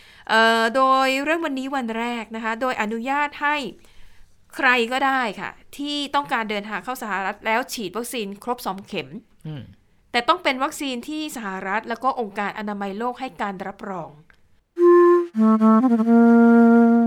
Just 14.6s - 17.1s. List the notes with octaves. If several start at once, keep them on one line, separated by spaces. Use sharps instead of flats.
F4
A3
A3
C4
A#3
A3
A#3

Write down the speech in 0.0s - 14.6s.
เอ่อโดยเรื่องวันนี้วันแรกนะคะ โดยอนุญาตให้ ใครก็ได้ค่ะ ที่ต้องการเดินทางเข้าสหรัฐแล้วฉีดวัคซีนครบ2เข็ม อืมแต่ต้องเป็นวัคซีนที่สหรัฐ แล้วก็องค์การอนามัยโลกให้การรับรอง